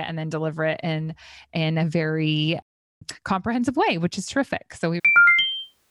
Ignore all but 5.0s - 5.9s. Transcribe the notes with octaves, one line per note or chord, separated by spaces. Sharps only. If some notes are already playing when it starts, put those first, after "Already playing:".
D7
F6
C7
G7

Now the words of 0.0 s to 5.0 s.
and then deliver it in in a very comprehensive way which is terrific. So we